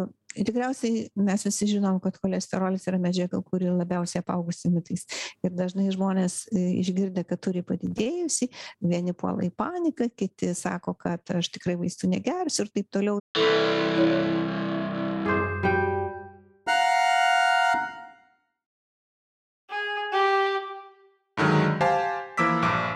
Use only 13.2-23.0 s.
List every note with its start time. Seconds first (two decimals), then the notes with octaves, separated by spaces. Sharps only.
13.36 C2 E3 A4
13.96 E4 C#5
15.26 F#2 G#4 C5 D6
15.63 G3 F#4 G5
16.67 F5 F#5 A#5 F6 F#6
19.70 G#4
20.12 G4
21.37 G2 D3 D#3 F#3 G#3
21.81 G4 C5 F5 G#5 A5
22.37 E3 F3 A#3 D6 E6 B6
22.62 A#1 G2 D6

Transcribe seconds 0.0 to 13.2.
tikriausiai mes visi žinom kad cholesterolis yra medžiaga kuri labiausiai apaugusi mitais. Ir dažnai žmonės e, išgirdę kad turi padidėjusį vieni puola į paniką kiti sako kad aš tikrai vaistų negersiu ir taip toliau.